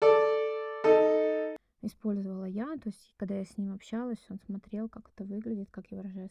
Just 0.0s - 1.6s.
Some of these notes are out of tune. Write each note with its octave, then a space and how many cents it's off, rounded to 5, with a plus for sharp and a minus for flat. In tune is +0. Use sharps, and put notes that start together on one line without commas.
A4 +0 D5 +0
D#4 +0 A4 +0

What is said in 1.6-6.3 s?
использовала я. То есть, когда я с ним общалась, он смотрел, как это выглядит, как я выражаю